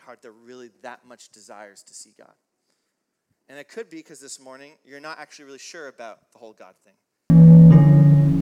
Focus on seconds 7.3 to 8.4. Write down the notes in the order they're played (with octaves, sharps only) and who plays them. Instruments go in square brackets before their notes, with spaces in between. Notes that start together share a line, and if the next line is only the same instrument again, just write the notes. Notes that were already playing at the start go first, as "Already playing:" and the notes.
Already playing: [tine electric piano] E3 A#3 C#4
D3 F3 C#4 E4